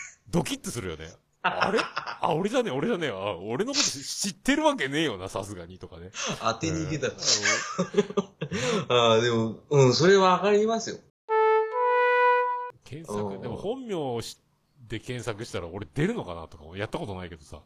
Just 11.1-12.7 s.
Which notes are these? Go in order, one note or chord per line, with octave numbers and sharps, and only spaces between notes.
A4
B4